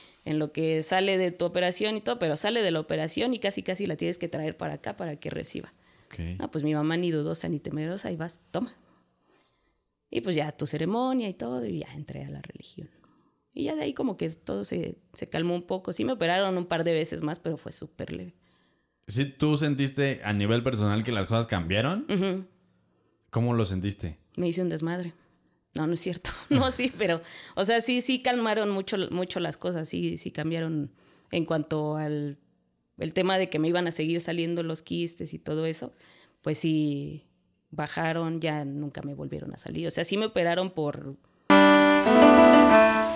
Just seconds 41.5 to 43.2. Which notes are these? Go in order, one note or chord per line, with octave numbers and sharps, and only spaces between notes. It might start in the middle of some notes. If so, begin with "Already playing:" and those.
Already playing: G3 D4
A3 B3
E4
D4
E4
D4
A3 E4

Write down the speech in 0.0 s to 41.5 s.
en lo que sale de tu operación y todo, pero sale de la operación y casi casi la tienes que traer para acá para que reciba. Ok. No, pues mi mamá ni dudosa ni temerosa, y vas, toma. Y pues ya tu ceremonia y todo, y ya entré a la religión. Y ya de ahí como que todo se, se calmó un poco. Sí me operaron un par de veces más, pero fue súper leve. ¿Sí tú sentiste a nivel personal que las cosas cambiaron? ¿Cómo lo sentiste? Me hice un desmadre. No, no es cierto. No, sí, pero, o sea, sí, sí calmaron mucho, mucho las cosas, sí, sí cambiaron en cuanto al el tema de que me iban a seguir saliendo los quistes y todo eso, pues sí bajaron, ya nunca me volvieron a salir. O sea, sí me operaron por,